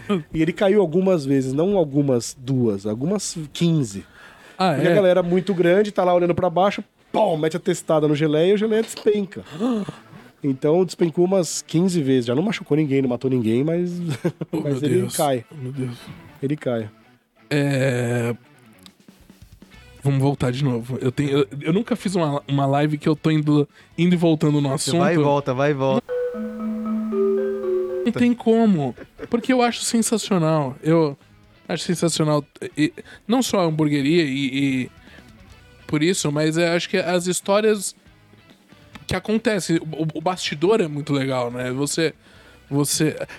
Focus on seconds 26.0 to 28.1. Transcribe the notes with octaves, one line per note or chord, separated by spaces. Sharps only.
B4
A3
A3
A3
G4
C5
F#4
C5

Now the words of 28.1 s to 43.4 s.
Não tem como. Porque eu acho sensacional. Eu acho sensacional. E, não só a hamburgueria e, e por isso, mas eu acho que as histórias que acontecem. O, o bastidor é muito legal, né? Você. Você.